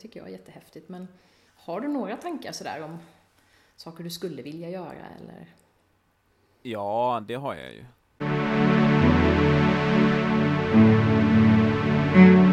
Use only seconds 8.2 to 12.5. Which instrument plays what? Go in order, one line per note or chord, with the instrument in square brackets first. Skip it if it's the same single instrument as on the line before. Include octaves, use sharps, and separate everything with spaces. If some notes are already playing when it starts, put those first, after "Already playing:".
Already playing: [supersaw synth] D3 F#3 A3
[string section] E2
[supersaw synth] F#2 D3 A3
[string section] A2
A2
F#3